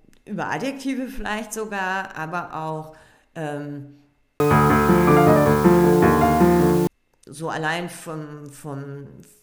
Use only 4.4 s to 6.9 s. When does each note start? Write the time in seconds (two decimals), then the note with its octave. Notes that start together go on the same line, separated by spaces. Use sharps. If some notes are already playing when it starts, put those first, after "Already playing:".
Already playing: D3 D#6
4.51 D2
4.70 D2
4.89 F3
5.07 D3 D6
5.17 F5
5.26 D2 D#5
5.36 D5
5.46 D2
5.64 F3
5.84 D3
6.02 D#2
6.21 D#2 F5
6.40 F3
6.60 D3